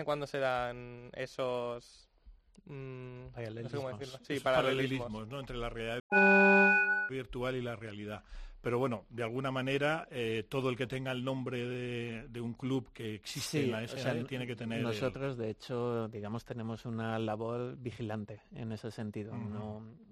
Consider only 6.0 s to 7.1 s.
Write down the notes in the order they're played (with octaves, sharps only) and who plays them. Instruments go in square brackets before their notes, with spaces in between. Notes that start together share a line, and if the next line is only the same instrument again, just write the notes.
[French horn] G3 [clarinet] G#5 [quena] F#6